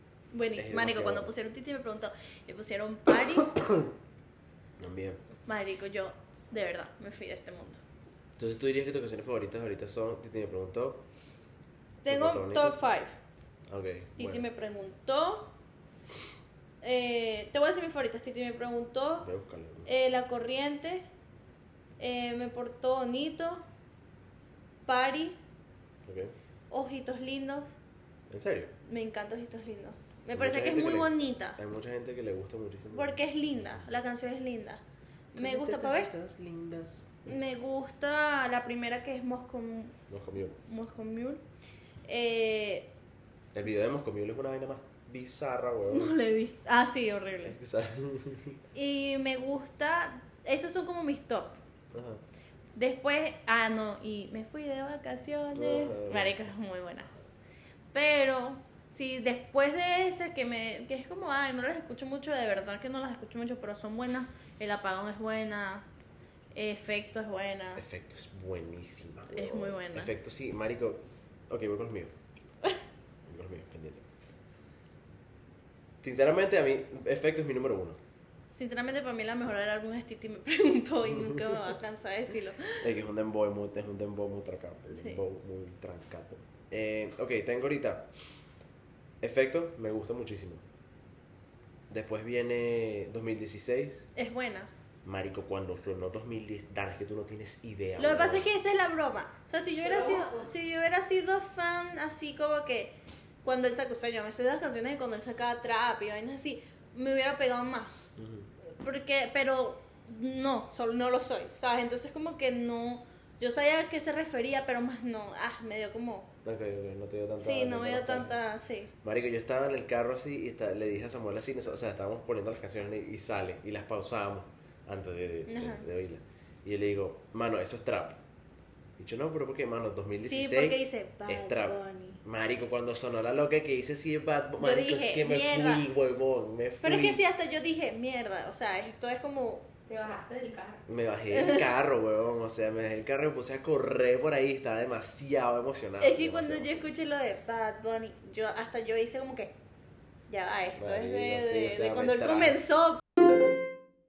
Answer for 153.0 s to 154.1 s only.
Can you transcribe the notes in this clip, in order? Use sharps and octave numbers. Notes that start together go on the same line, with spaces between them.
F4
C5
C5